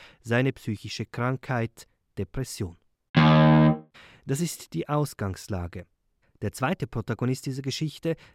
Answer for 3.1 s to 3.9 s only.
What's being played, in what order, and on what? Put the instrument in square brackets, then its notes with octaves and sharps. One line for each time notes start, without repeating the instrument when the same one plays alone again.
[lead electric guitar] D#2